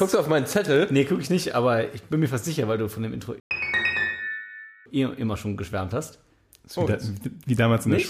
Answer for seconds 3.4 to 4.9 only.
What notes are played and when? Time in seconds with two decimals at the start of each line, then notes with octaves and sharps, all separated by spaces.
3.51 D#7
3.62 C#7
3.74 A#6
3.85 D#7
3.97 A6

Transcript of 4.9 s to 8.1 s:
eh immer schon geschwärmt hast. Ist wie, da, wie damals in der Nicht?